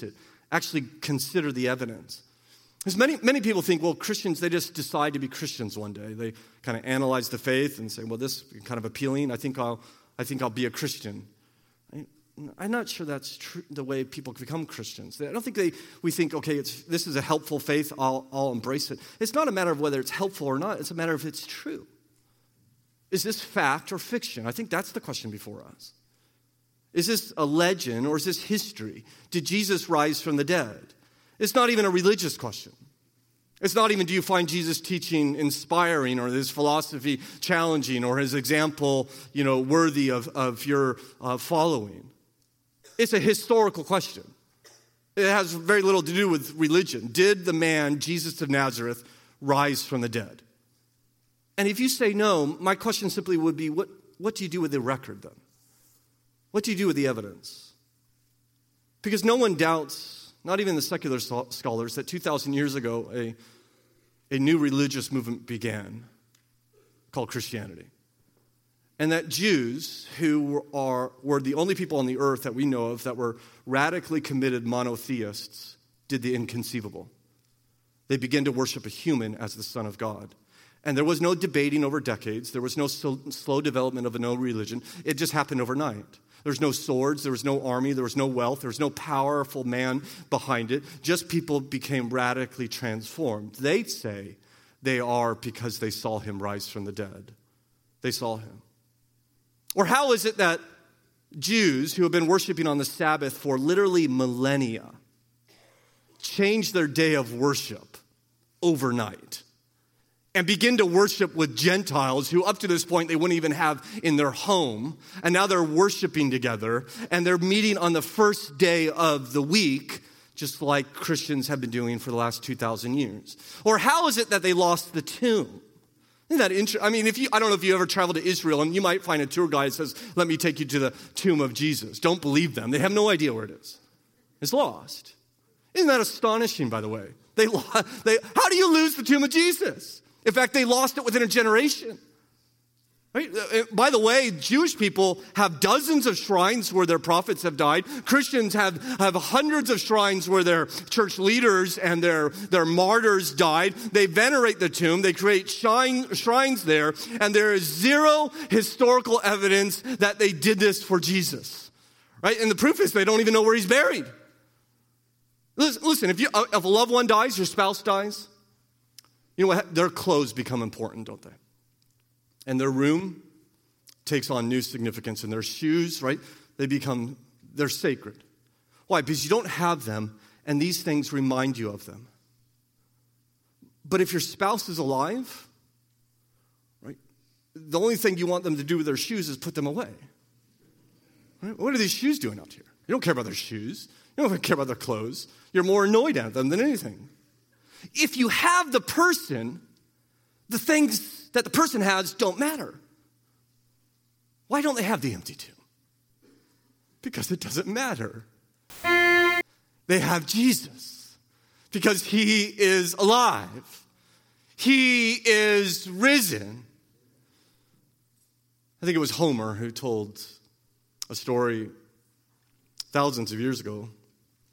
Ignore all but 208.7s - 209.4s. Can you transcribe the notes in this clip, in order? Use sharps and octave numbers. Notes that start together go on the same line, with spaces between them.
F4